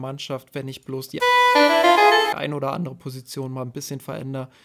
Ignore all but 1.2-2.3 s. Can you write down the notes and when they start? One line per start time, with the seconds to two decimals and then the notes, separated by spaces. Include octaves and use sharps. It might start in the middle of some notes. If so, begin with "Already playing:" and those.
1.22 B4
1.55 D4
1.69 E4
1.83 F4
1.97 G#4
2.11 A4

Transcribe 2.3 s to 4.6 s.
ein oder andere Position mal ein bisschen verändere